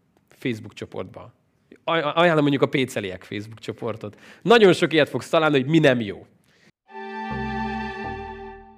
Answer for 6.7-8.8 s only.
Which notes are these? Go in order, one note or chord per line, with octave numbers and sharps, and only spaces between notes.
A3 G4 A5
C2
D#1